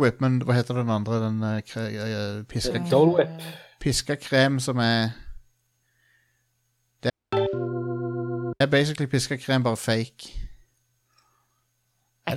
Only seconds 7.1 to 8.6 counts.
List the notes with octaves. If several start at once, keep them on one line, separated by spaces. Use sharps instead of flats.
A2 G4 D5 G5 A5
B2 F4